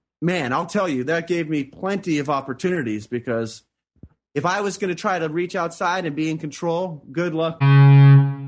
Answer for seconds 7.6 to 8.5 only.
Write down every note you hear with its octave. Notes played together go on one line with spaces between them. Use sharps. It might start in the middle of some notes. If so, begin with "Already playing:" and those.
Already playing: C#3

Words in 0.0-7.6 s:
man, I'll tell you, that gave me plenty of opportunities because if I was going to try to reach outside and be in control, good luck